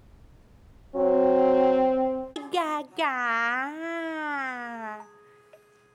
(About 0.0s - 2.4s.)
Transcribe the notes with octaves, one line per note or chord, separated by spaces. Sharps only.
F#3 C4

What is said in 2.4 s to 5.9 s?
嘎嘎！